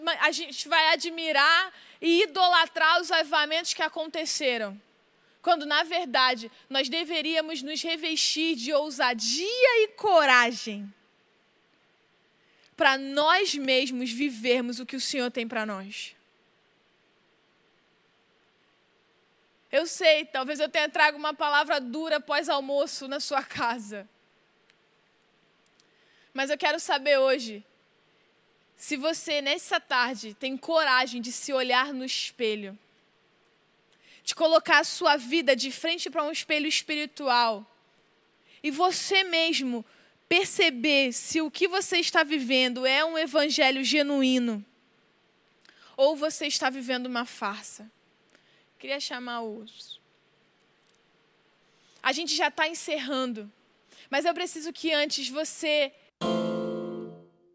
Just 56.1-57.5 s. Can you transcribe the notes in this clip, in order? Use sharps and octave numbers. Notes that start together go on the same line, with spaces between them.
F2 E3 F3 A3 F4 F5